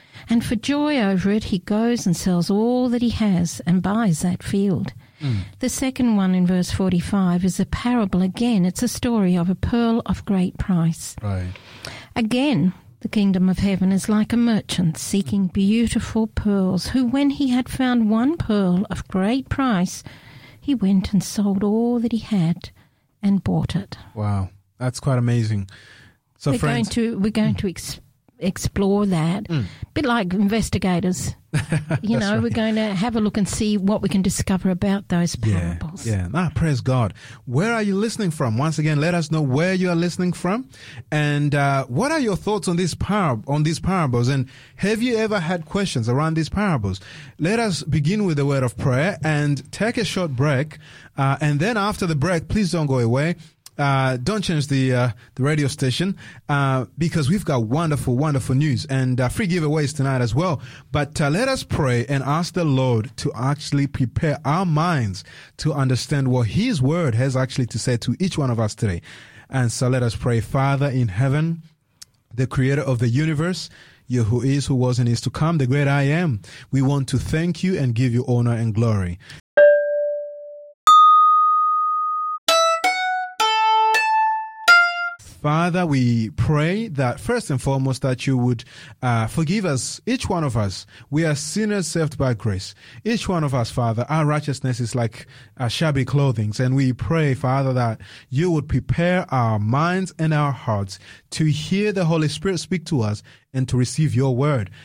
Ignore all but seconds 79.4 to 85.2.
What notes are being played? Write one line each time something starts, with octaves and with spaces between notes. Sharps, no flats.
D5
D#6
E5
F#5
A4
A5
F5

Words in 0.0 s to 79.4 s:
And for joy over it, he goes and sells all that he has and buys that field. Hmm. The second one in verse 45 is a parable again. It's a story of a pearl of great price. Right. Again, the kingdom of heaven is like a merchant seeking beautiful pearls, who, when he had found one pearl of great price, he went and sold all that he had and bought it. Wow. That's quite amazing. So we're friends, going to we're going to ex- explore that, Mm. a bit like investigators. you know, we're going to have a look and see what we can discover about those yeah, parables. yeah. Ah, praise God. Where are you listening from? Once again, let us know where you are listening from, and uh, what are your thoughts on this par- on these parables? And have you ever had questions around these parables? Let us begin with a word of prayer and take a short break, uh, and then after the break, please don't go away. Uh, don't change the uh, the radio station uh, because we've got wonderful, wonderful news and uh, free giveaways tonight as well. But uh, let us pray and ask the Lord to actually prepare our minds to understand what His Word has actually to say to each one of us today. And so let us pray, Father in heaven the creator of the universe, you who is, who was, and is to come, the great I am. We want to thank you and give you honor and glory.